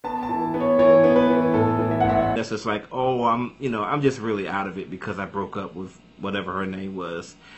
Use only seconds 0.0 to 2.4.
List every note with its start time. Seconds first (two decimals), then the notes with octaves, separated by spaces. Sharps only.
0.04 B3 A5
0.23 A5
0.29 E3
0.54 B3
0.60 C#5
0.79 E3 C#5
1.04 B3
1.16 B4
1.29 E3
1.54 A2 A4
1.79 E3
1.91 E5
2.00 A1 F#5
2.09 E5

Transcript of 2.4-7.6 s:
Anissa's like, "Oh, I'm, you know, I'm just really out of it because I broke up with whatever her name was."